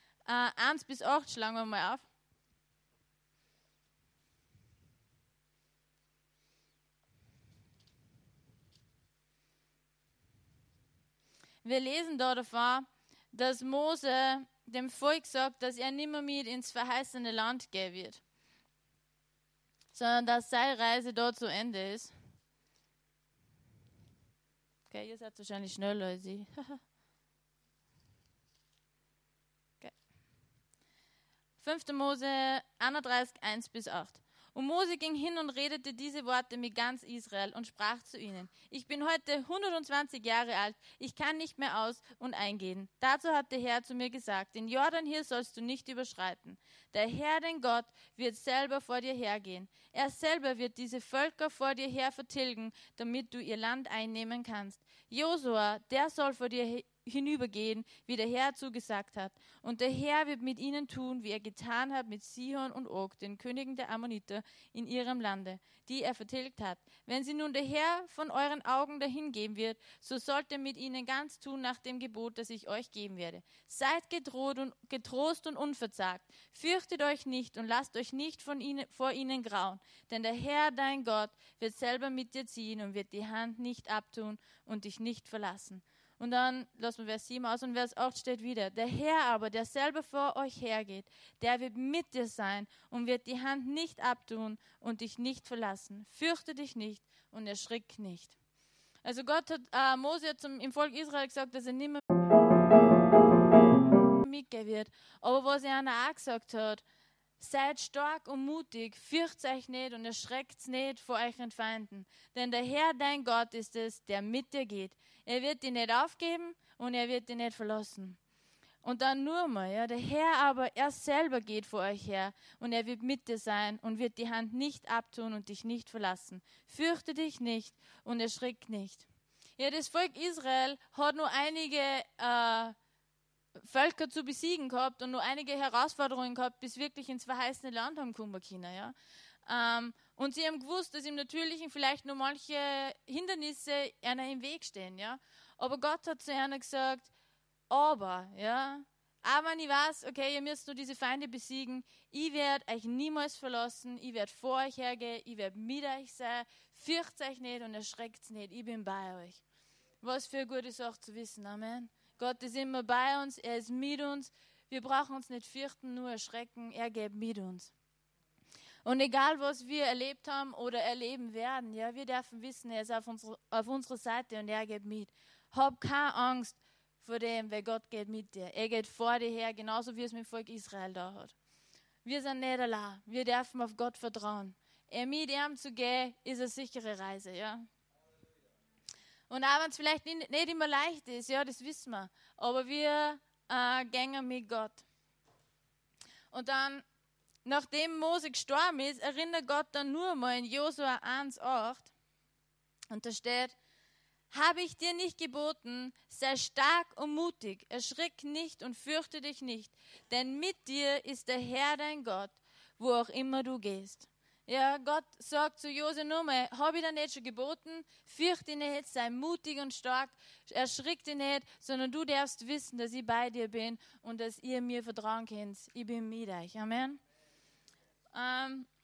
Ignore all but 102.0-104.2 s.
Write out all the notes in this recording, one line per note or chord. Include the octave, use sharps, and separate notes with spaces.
F3
A#3 E4 G#4 E5
F3
A#3 E4 G#4 E5
F3
A#3 E4 G#4 E5
F3
A#3 E4 G#4 E5
C3
G3 A#3